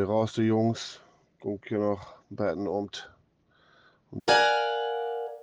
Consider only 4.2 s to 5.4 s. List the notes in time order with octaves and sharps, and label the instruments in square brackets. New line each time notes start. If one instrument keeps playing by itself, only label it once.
[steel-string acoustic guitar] A#4 D5 F5 F#5 G#5